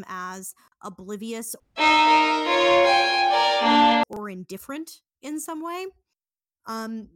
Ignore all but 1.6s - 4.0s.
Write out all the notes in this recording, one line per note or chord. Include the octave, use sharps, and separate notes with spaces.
D#4 E5
A#4
F4 C#5
G5 G#5
A#4 D5
A#3 D4